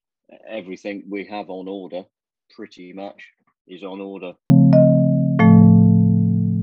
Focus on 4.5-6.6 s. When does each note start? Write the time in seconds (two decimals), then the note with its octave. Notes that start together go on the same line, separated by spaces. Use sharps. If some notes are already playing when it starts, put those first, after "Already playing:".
Already playing: C#3 F3 A3 C4
4.73 D#5
5.39 A2 F3 A3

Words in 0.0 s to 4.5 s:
everything we have on order pretty much is on order